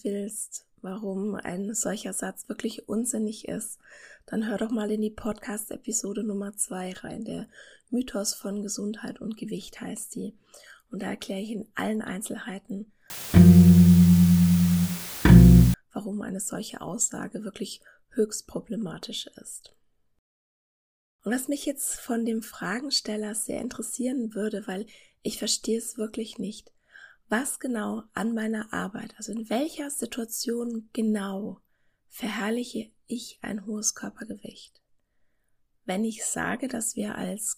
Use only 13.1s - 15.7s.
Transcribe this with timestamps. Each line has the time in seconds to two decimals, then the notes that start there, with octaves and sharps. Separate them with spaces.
13.34 F#2 F3
15.25 B1 F3